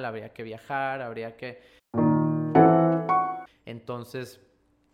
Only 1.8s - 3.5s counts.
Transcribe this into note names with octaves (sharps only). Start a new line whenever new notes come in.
A#2 D#3
E3 C4 A4 F#5
F#5 C#6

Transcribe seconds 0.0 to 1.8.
habría que viajar, habría que...